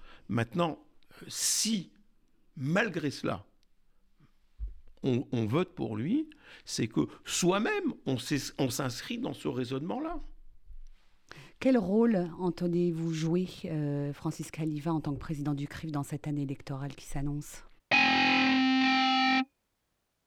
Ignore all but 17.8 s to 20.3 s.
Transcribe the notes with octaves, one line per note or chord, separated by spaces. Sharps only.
C4 G#5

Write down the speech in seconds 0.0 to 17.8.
Maintenant, si, malgré cela, on, vote pour lui, c'est que soi-même, on, s'inscrit dans ce raisonnement-là. Quel rôle entendez-vous jouer, euh, Francis Caliva, en tant que président du CRIF, dans cette année électorale qui s'annonce?